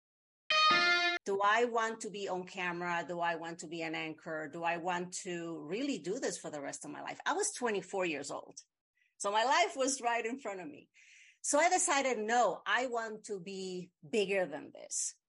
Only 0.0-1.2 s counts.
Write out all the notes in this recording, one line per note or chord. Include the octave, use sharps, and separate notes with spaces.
D#5
F4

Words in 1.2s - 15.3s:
Do I want to be on camera? Do I want to be an anchor? Do I want to really do this for the rest of my life? I was 24 years old. So my life was right in front of me. So I decided, no, I want to be bigger than this.